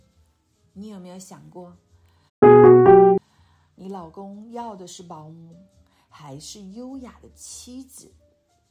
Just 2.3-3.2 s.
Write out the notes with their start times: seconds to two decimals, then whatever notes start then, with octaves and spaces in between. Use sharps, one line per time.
2.42 B2 G#4
2.64 F#4
2.85 F#3 G4